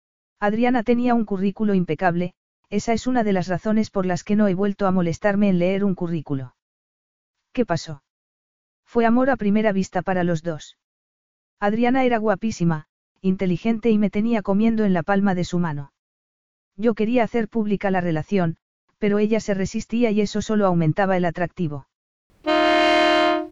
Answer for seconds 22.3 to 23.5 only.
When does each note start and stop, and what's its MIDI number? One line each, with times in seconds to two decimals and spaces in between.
22.47 23.43 63
22.47 23.43 65